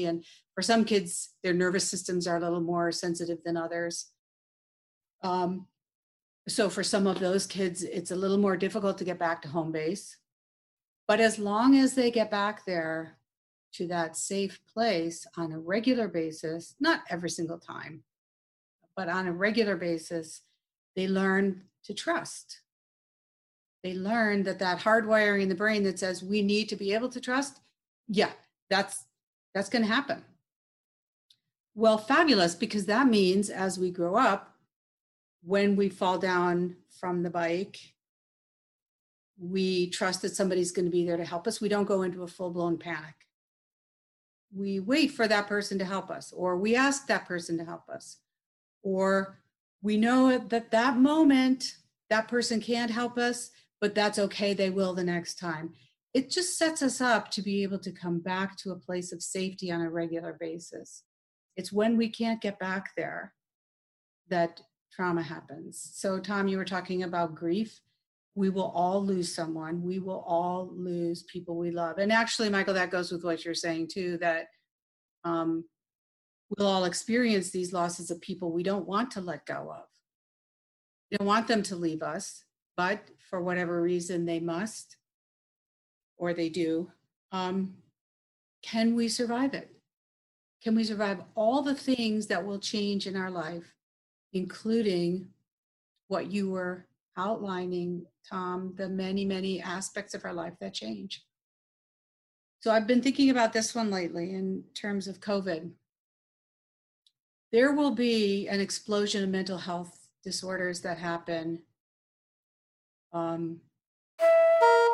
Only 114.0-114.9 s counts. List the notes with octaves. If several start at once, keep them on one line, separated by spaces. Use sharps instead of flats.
E5
A#4